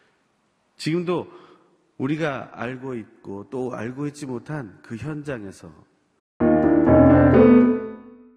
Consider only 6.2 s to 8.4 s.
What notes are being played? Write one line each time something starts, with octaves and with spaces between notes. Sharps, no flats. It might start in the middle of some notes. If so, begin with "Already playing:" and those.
D#2 D#4 F4
D4 E4
F1 C#4 D#4
C4 D4
A3 B3